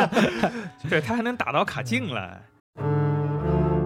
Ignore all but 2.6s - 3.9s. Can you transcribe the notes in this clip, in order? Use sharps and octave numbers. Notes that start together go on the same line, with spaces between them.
G#2 D3
D2 F3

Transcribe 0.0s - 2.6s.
对他还能打到卡进来。